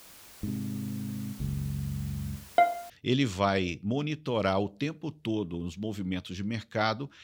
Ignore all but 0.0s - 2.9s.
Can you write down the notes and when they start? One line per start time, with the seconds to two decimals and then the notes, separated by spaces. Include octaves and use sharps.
0.43 G#2 C3
1.40 F#1 C#2
2.58 F5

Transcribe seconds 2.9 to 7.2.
ele vai monitorar o tempo todo os movimentos de mercado